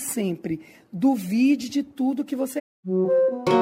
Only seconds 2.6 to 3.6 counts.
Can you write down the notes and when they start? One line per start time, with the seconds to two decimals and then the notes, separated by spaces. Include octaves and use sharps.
2.84 F#3
3.06 C5
3.29 B3
3.47 F#3 A#3